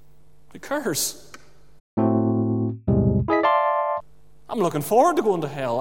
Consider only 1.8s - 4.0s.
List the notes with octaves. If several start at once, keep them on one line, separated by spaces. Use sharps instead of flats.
A2 A3 C4 F#4
B1 E2 A2 C3 G3 G#3
E4 G#4 D#5 B6
D5 E5 F5 A5 C6